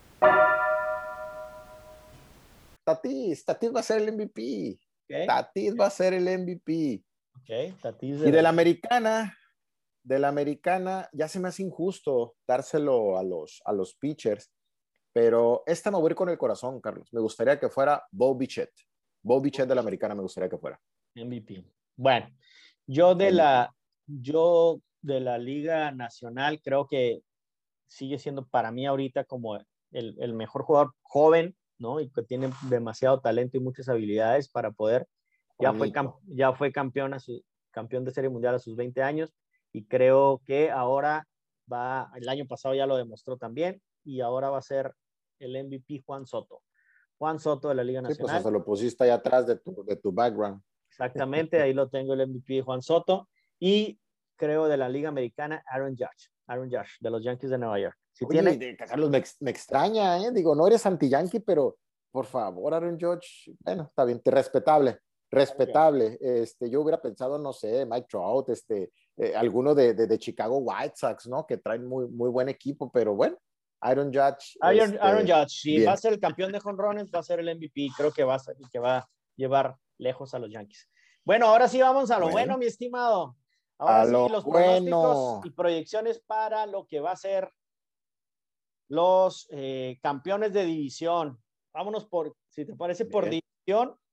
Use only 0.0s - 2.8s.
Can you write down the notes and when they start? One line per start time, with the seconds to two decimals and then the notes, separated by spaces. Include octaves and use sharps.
0.22 D#5 F#5 B5 D6 F6 A6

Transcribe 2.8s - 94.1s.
Tatis. Tatis va a ser el MVP. Tatis va a ser el MVP. Tatis y de la americana, de la americana, ya se me hace injusto dárselo a los, a los pitchers, pero esta me voy a ir con el corazón, Carlos. Me gustaría que fuera Bo Bichette. Bo Bichette de la americana me gustaría que fuera. MVP. Bueno, yo de la, yo de la Liga Nacional creo que sigue siendo para mí ahorita como el, el mejor jugador joven ¿no? Y que tiene demasiado talento y muchas habilidades para poder. Ya fue, ya fue campeón, a su, campeón de Serie Mundial a sus 20 años y creo que ahora va, el año pasado ya lo demostró también y ahora va a ser el MVP Juan Soto. Juan Soto de la Liga Nacional. Sí, pues se lo pusiste ahí atrás de tu, de tu background. Exactamente, ahí lo tengo el MVP Juan Soto y creo de la Liga Americana Aaron Judge, Aaron Judge de los Yankees de Nueva York. Si tiene... Carlos, me, extraña, ¿eh? Digo, no eres anti-yankee, pero por favor, Aaron Judge, bueno, está bien, te respetable, respetable. Este, yo hubiera pensado, no sé, Mike Trout, este, eh, alguno de, de, Chicago White Sox, ¿no? Que traen muy, muy buen equipo, pero bueno, Aaron Judge. Aaron, este, Aaron Judge, si va a ser el campeón de jonrones, va a ser el MVP, creo que va a, que va a llevar lejos a los Yankees. Bueno, ahora sí vamos a lo bueno, mi estimado. Ahora sí, los pronósticos y proyecciones para lo que va a ser los eh, campeones de división. Vámonos por, si te parece, por división,